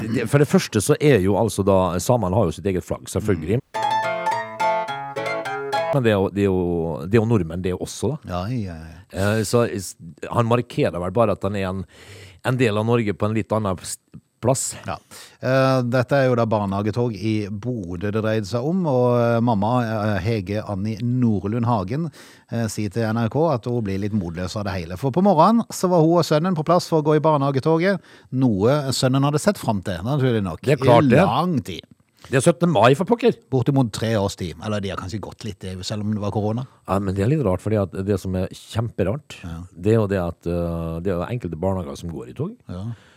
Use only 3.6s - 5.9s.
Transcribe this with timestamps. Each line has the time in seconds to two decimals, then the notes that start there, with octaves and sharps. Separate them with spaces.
3.74 A2 A5
3.83 G#5
3.91 A5
4.03 F3 A3
4.26 A5
4.31 A2 A#5
4.60 F3 A3 A5
4.88 C#3 G#5
5.16 E3 A3 C#4
5.26 F5
5.45 C#3 G5
5.72 E3 A3 C#4 G#5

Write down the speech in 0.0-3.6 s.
for det første så er jo altså da Samene har jo sitt eget flagg, selvfølgelig,